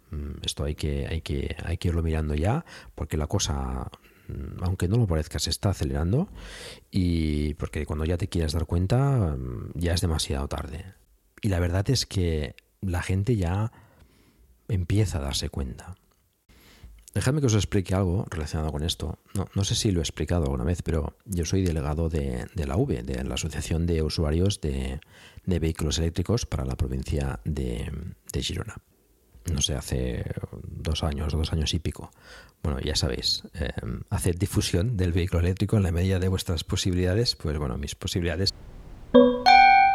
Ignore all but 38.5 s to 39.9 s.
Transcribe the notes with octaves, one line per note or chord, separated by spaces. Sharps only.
B3 B4 C#5
F#5 G5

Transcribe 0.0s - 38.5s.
mm, esto hay que, hay, que, hay que irlo mirando ya, porque la cosa, mm, aunque no lo parezca, se está acelerando y porque cuando ya te quieras dar cuenta, ya es demasiado tarde. Y la verdad es que la gente ya empieza a darse cuenta. Dejadme que os explique algo relacionado con esto. No, sé si lo he explicado alguna vez, pero yo soy delegado de, la V, de la Asociación de Usuarios de, Vehículos Eléctricos para la provincia de, Girona. No sé, hace dos años, dos años y pico. Bueno, ya sabéis, eh, hacer difusión del vehículo eléctrico en la medida de vuestras posibilidades, pues bueno, mis posibilidades